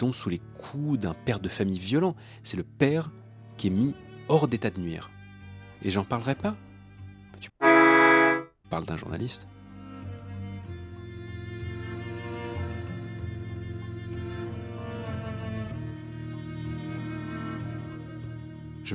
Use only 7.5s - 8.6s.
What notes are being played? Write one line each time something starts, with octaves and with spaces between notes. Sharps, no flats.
C#3 E3 E4